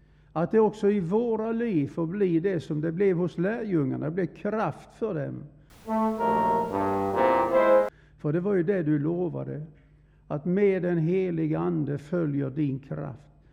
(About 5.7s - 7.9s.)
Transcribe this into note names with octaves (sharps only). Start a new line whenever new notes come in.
A3
A#1 D#2 F#3 A3 A#4
G2
E2 A#2 C4
G#3 E4 C5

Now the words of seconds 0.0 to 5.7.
Att det också i våra liv får bli det som det blev hos lärjungarna, det blev kraft för dem.